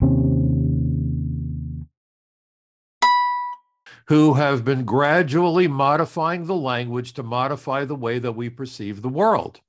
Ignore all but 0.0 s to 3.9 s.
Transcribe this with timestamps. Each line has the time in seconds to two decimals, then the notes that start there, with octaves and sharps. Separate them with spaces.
0.02 D#2 C3 C4 C#4
3.02 B5